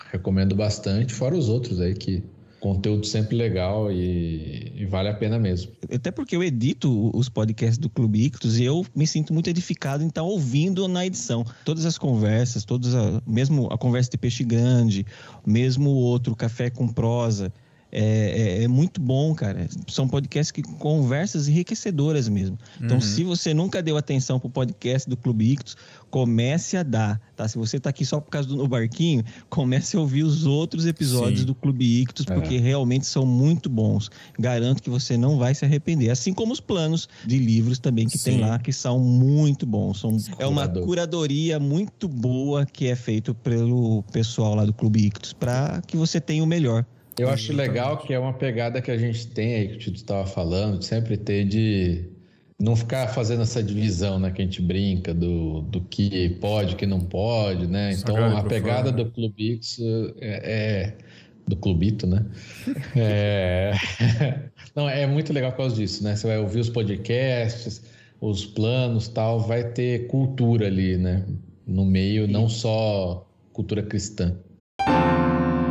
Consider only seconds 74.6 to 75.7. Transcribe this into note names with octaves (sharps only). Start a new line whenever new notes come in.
G5
E2 D3 F3 C4 A5